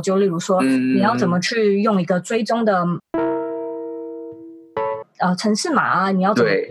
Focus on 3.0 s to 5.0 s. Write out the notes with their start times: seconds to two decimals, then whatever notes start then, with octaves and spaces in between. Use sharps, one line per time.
3.14 E4 A#4
4.77 A4 C#5 B5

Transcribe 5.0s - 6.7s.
呃城市码啊？你要怎么？